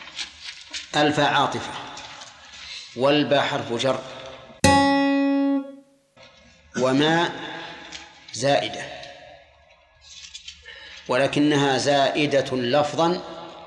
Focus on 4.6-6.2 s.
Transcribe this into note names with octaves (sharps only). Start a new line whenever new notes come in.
C#4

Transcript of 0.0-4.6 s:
ألفا عاطفة والبا حرف جر